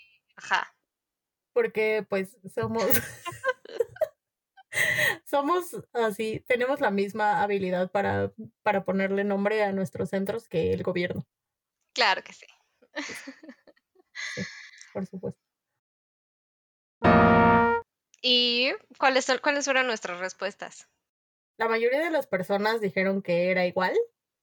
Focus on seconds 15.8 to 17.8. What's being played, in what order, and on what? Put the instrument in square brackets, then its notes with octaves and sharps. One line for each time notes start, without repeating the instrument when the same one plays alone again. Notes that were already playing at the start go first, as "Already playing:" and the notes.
[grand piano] A1 F2 D#5 [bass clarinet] A#3 [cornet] A#4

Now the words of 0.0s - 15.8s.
Ajá. Porque pues somos somos así, tenemos la misma habilidad para, para ponerle nombre a nuestros centros que el gobierno, Claro que sí. por supuesto.